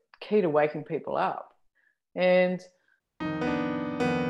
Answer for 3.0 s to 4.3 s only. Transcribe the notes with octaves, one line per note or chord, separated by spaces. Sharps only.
F2 D#3 D#4
B3
D4
F2 D#3 B3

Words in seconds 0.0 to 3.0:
key to waking people up. And